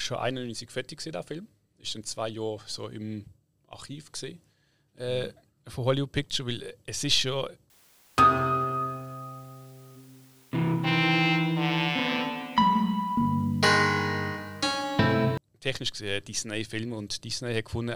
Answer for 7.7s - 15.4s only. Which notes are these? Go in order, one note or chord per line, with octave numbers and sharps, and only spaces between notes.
C3 D#6
C3 E3
D#3 E3 C4
D3
B3 C4
F#3 G#3 A3 B5
G2 D3 A#3
D#3 G#3 B4
C#4 D4
G#2 C3 A3 C4 E4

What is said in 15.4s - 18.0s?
technisch gesehen ein Disney-Film und Disney hat gefunden,